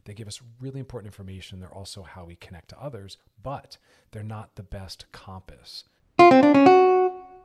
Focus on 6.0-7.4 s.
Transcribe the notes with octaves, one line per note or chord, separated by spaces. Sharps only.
F4
C4
D4
C#4
F#4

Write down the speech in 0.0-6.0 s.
They give us really important information. They're also how we connect to others, but they're not the best compass